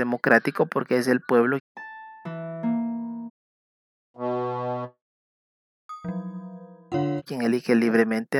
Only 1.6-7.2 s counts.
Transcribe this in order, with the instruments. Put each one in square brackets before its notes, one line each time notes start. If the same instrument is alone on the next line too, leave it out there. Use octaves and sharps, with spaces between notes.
[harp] A5
E3
A#3
[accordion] B2
[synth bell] D#6
F3 F#3
[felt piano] D3 F4 [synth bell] C#5 F5 F#5